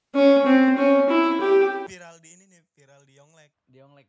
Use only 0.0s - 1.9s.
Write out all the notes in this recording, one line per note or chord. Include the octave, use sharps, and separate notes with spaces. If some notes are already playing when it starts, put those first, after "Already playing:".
C#4
C4
C#4
E4
G4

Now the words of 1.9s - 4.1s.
viral di ini nih, viral di Yonglek. Di Yonglek